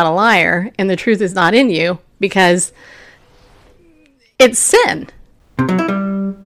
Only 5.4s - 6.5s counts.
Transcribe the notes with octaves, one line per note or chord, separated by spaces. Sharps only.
C3
F#3
E4
G3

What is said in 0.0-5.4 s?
a liar, and the truth is not in you because it's sin,